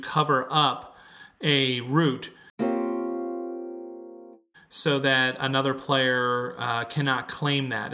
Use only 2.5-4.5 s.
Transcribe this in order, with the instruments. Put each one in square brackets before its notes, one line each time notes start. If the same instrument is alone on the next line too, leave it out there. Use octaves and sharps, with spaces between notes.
[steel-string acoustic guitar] A#3 C4 F4 G4 C#5